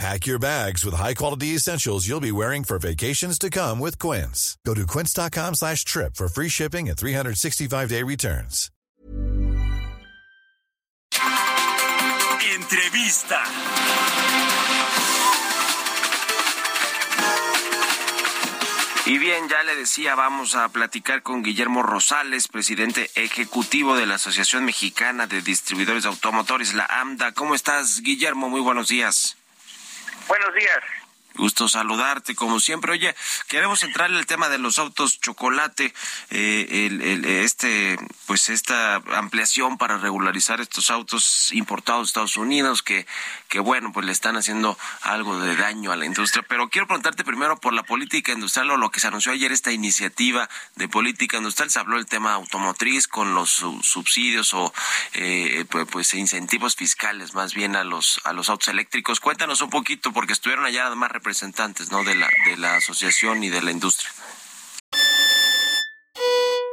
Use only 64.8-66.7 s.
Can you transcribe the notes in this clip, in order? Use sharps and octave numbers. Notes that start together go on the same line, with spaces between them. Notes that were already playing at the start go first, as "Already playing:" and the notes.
A6
B4